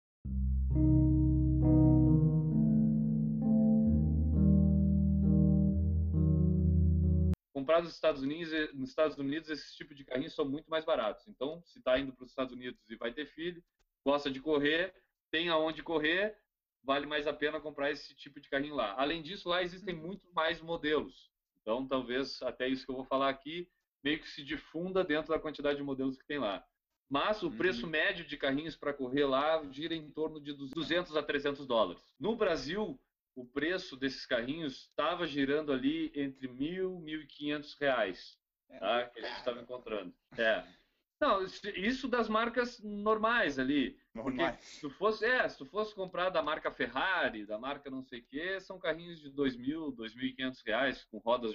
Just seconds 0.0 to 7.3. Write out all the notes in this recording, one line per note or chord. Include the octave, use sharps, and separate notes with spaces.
C2
C3 E3 B3 D#4
C2
C3 E3 B3 D#4
D#3
A3 C4
D#3
A3 C4
D#2
D#3 G3
D#2
D#3 G3
E2
D#3 F#3
E2
D#3 F#3